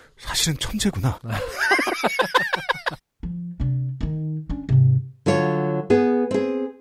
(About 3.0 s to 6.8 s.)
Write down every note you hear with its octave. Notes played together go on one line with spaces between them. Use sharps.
F3
C3 D4
D#3 D#4
C#4 D4
G#2 C3
D3 F#3 F4 C#5
B3 G#4
C4 G#4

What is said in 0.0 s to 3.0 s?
사실은 천재구나.